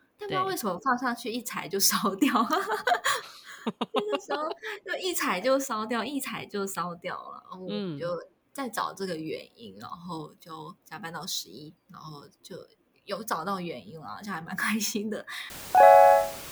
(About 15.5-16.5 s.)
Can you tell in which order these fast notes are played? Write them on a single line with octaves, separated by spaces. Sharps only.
F#5 G#5 C#5 E5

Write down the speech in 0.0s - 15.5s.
但不知道为什么放上去一踩就烧掉，那个时候就一踩就烧掉，一踩就烧掉了。然后我们就在找这个原因，然后就加班到十一，然后就有找到原因了，就还蛮 开心的。